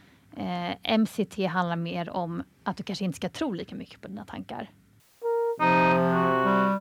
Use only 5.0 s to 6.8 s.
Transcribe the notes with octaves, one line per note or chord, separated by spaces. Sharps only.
A#4
C3 F3 D#4
F#4
G3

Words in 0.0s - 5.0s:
eh, MCT handlar mer om att du kanske inte ska tro lika mycket på dina tankar.